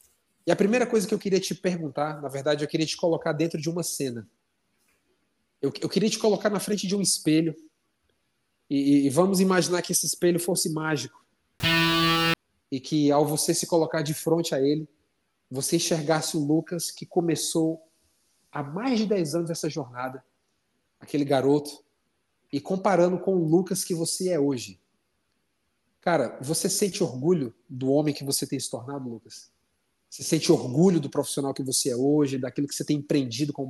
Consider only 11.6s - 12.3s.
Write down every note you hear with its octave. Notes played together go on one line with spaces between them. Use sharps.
E3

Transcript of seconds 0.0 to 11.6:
E a primeira coisa que eu queria te perguntar, na verdade, eu queria te colocar dentro de uma cena. Eu, eu queria te colocar na frente de um espelho. E, e vamos imaginar que esse espelho fosse mágico.